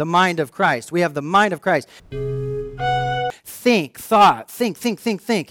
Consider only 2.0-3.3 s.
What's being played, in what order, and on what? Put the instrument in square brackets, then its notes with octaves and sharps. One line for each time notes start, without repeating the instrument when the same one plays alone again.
[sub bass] D1 [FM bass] C3 [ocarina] G#4
[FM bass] C3 [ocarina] B4 [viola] F#5